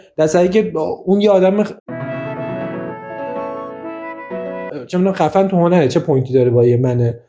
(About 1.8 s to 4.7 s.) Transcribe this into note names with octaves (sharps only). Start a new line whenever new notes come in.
B2 E3 E4
C#3 E5
B2
C#3 A4
B2 E3 E5
C#3 F#3 C#5
E3 A3
F#3 B3 C#5
A4
C#5
E4
C#4 A5
B3
A3 C#4 C#6
A4
A4
E4
B4
B4
F#3 B3 E5
C#4 B4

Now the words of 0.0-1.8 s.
در صورتی که اون یه آدم.